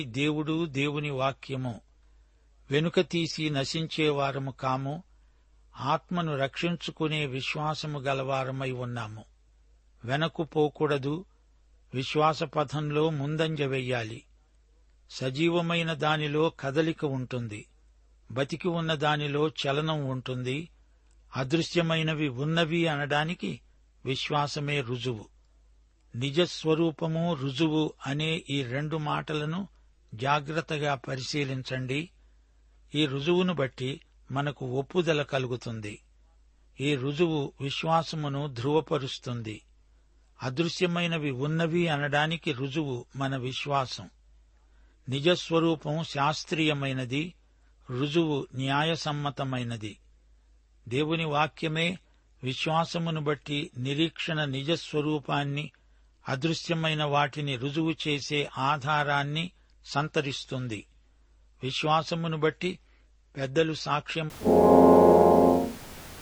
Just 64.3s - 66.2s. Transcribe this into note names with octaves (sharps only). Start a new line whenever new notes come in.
F2 F#3 G#3 A#3 C4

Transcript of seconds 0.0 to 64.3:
దేవుడు దేవుని వాక్యము. వెనుక తీసి నశించేవారము కాము. ఆత్మను రక్షించుకునే విశ్వాసము గలవారమై ఉన్నాము. వెనక్కు పోకూడదు. విశ్వాస పథంలో ముందంజ వెయ్యాలి సజీవమైన దానిలో కదలిక ఉంటుంది. బతికి ఉన్న దానిలో చలనం ఉంటుంది. అదృశ్యమైనవి ఉన్నవి అనడానికి విశ్వాసమే రుజువు. నిజస్వరూపము రుజువు అనే ఈ రెండు మాటలను జాగ్రత్తగా పరిశీలించండి. ఈ రుజువును బట్టి మనకు ఒప్పుదల కలుగుతుంది. ఈ రుజువు విశ్వాసమును ధృవపరుస్తుంది. అదృశ్యమైనవి ఉన్నవి అనడానికి రుజువు మన విశ్వాసం. నిజస్వరూపం శాస్త్రీయమైనది రుజువు న్యాయసమ్మతమైనది. దేవుని వాక్యమే విశ్వాసమును బట్టి నిరీక్షణ నిజస్వరూపాన్ని అదృశ్యమైన వాటిని రుజువు చేసే ఆధారాన్ని సంతరిస్తుంది. విశ్వాసమును బట్టి పెద్దలు సాక్ష్యం